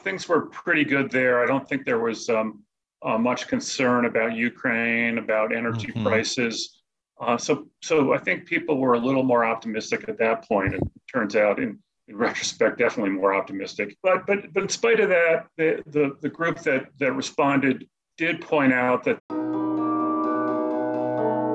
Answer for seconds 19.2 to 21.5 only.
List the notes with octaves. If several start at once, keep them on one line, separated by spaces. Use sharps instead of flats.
B2 D#4
G3
A#3
B2
B2
B2
B2
B2
A3 D#4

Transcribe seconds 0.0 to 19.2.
things were pretty good there. I don't think there was um, uh, much concern about Ukraine, about energy mm-hmm. prices. Uh, so, so I think people were a little more optimistic at that point, and turns out, in, in retrospect, definitely more optimistic. But, but, but in spite of that, the, the, the group that that responded did point out that